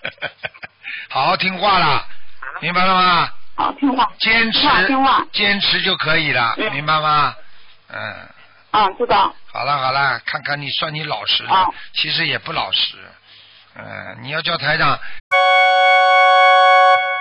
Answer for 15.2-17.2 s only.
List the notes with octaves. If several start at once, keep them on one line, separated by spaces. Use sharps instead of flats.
C#5 F#5 C#6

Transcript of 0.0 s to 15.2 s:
好好听话了，明白了吗？好，听话。坚持听话，坚持就可以了，嗯明白吗？嗯，啊，知道。好了好了，看看你算你老实了，啊其实也不老实。嗯，你要叫台长